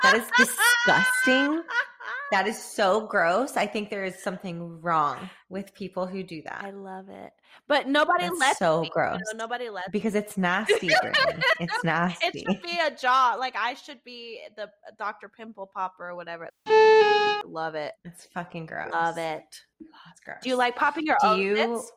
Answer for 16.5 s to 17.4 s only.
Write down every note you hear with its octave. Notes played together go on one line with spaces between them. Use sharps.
A4
G#4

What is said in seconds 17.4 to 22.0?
Love it. It's fucking gross. Love it. It's gross. Do you like popping your Do own you?